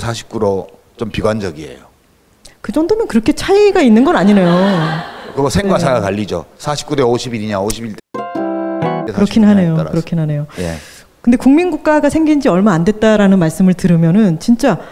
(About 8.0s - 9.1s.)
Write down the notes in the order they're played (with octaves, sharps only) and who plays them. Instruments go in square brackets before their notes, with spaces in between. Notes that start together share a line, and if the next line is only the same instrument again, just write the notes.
[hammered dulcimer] C5 F5
G3 E4
[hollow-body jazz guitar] E3 B3 F#4